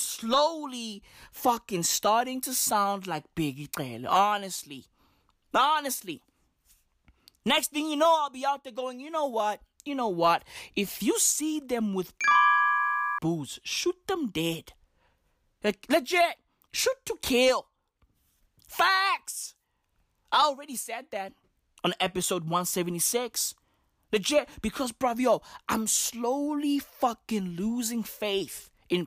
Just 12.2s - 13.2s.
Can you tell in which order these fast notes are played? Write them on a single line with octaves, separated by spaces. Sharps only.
D7 G#6 D6 B5 C6